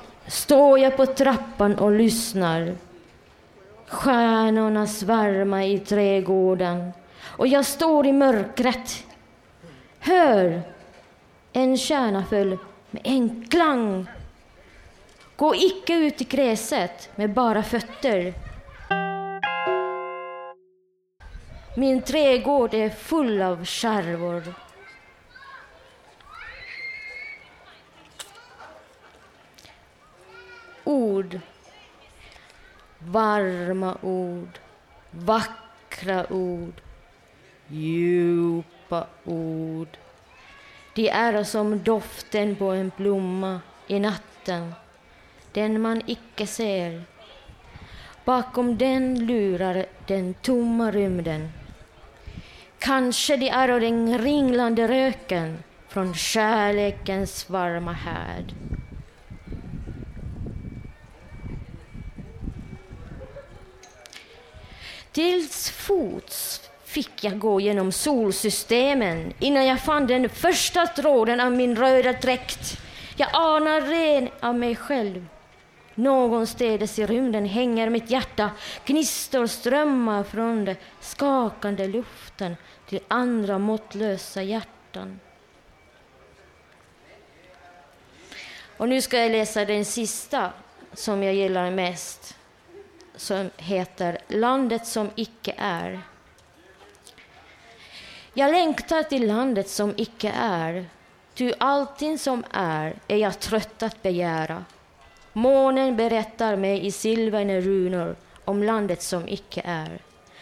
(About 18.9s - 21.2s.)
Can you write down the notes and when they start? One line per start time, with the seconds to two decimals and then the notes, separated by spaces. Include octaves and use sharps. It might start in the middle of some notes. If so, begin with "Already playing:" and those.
18.91 F3 G4
19.43 C5 F5 G#5
19.66 F#4 E5